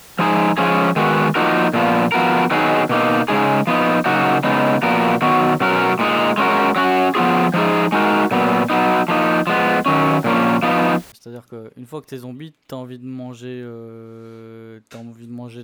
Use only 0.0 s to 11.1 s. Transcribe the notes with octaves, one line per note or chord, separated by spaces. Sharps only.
F3 G#3 D#4 G#4
F3 G#3 C#4 G#4
D#3 G#3 B3 F#4
F3 A#3 D#4 F#4 A#4
A#2 F3 B3
F3 B3 F#4 A#4
D#3 F#3 B3 D#4 G#4
B2 A#3 D#4
C#3 G#3 D#4 G#4
F3 B3 D#4
C#3 F#3 A#3 D#4 F#4
C#3 G#3 B3 D#4
A#2 F3 B3 F#4 A#4
D#3 F#3 B3 F#4
B2 F#3 C#4 F#4 A#4
A#2 G#3 D#4
G#3 C#4 F#4 A#4
F#3 C#4 F#4
F3 B3 F4 G#4
F3 G#3 D#4 G#4
G#3 D#4 F#4 A#4
A#2 F#3 B3
F#3 B3 D#4
F3 A#3 D#4
F3 G#3 B3
D#3 F#3 C#4
A#2 F3 A#3 C#4
F3 B3 D#4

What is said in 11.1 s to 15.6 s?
C'est-à-dire qu'une fois que t'es zombie, t'as envie de manger, euh, as envie de manger